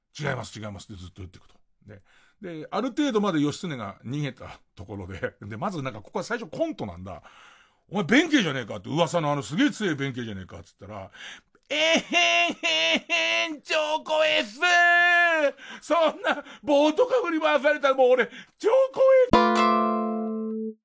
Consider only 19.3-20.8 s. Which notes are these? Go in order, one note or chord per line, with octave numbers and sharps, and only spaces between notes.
A3 F4 B4 D6
C5 E5 D6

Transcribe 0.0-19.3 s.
違います違いますってずっと言っていくと。で、で、ある程度まで義経が逃げたところで、 で、まずなんかここは最初コントなんだ。お前弁慶じゃねえかって噂のあのすげえ強い弁慶じゃねえかって言ったら、えへんへんへん、チョコエスそんな、棒とか振り回されたらもう俺、チョコ